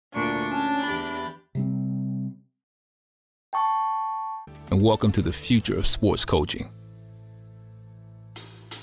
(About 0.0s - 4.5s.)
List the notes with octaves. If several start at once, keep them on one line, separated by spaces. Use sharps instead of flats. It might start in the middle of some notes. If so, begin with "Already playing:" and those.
D2 A#2 D4 C#6
C#4 A5
E2 G4 B5 A6
C3 G3 C4
G5 A5 C#6